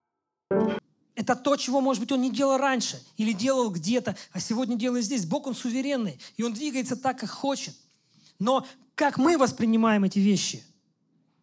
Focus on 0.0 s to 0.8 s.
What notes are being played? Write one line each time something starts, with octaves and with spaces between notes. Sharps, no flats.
G3
A3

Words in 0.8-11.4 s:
это то, чего, может быть, он не делал раньше или делал где-то, а сегодня делает здесь. Бог, он суверенный, и он двигается так, как хочет. Но как мы воспринимаем эти вещи?